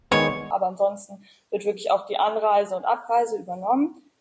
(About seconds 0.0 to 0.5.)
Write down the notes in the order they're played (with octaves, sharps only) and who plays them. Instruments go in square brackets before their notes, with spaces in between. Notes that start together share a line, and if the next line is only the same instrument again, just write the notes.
[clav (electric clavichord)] D#3 G#3 B3 [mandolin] C#5